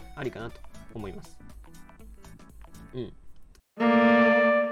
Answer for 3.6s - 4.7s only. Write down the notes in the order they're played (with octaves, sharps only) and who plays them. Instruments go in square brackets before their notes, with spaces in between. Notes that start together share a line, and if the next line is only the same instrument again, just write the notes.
[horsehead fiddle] A3 A#3 [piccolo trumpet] D5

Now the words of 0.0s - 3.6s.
ありかなと思います。うん。